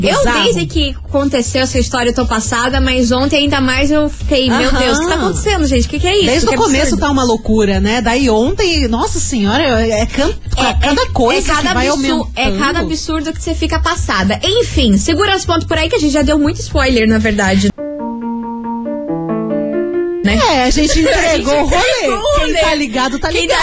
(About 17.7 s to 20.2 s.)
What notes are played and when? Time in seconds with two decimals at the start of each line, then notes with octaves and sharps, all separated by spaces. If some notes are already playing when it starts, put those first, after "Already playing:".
17.78 D4
17.99 A#3
18.21 A#3
18.43 A#3
18.64 A#3
18.85 D4
19.08 E3
19.29 A3
19.50 D4
19.73 F4
19.93 F4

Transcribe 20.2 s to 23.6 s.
né? É, a gente entregou o rolê. o Quem tá ligado, tá Quem ligado.